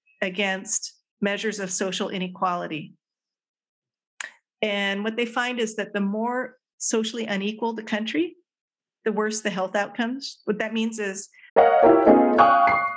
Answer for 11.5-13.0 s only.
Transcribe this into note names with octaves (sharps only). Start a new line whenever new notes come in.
A#4 C#5 D#5 F5 F#5
E4 F4 G4 A#4 C#5
A3 B3 C#4 D#4 F4 G#4
F5 G5 G#5 C#6 D#6 F#6
C#6 C7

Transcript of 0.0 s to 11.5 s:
against measures of social inequality. And what they find is that the more socially unequal the country, the worse the health outcomes. What that means is